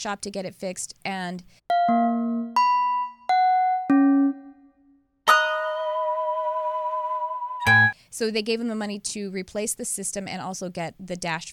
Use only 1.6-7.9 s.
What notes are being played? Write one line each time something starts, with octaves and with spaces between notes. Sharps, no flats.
F5
A#3
B5
F#5
C#4
D#5 A#5 B5 D#6 F#6
A2 G5 G#5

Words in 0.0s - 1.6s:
shop to get it fixed and